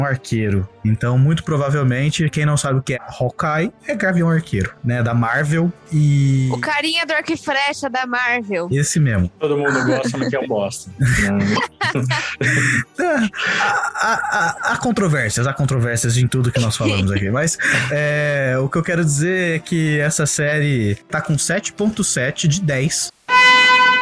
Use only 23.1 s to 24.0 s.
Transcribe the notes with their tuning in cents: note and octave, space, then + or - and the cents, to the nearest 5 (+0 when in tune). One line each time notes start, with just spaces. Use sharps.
B4 +30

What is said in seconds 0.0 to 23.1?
Arqueiro. Então, muito provavelmente, quem não sabe o que é Hawkeye é Gavião Arqueiro, né? Da Marvel. E. O carinha do arco e flecha da Marvel. Esse mesmo. Todo mundo gosta, mas que é um bosta. Ah, Há, há- há controvérsias, há controvérsias em tudo que nós falamos aqui. Mas é, o que eu quero dizer é que essa série tá com 7.7 de 10